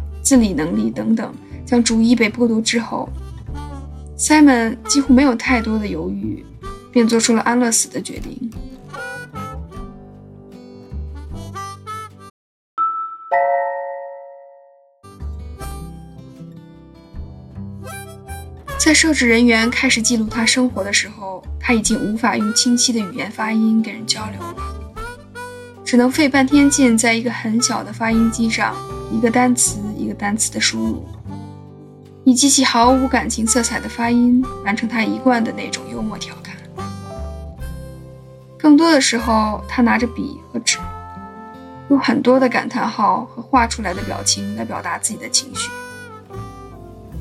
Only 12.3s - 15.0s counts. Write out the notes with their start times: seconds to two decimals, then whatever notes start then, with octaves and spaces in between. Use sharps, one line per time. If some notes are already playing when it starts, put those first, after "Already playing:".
12.78 E6
13.31 C#5 F5 A5 A#5 A#6 B6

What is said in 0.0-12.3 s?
自理能力等等将逐一被剥夺之后，Simon 几乎没有太多的犹豫，便做出了安乐死的决定。